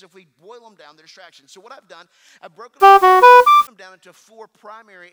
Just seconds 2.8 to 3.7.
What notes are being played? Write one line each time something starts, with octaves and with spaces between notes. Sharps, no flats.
G4
F#4
B4
D6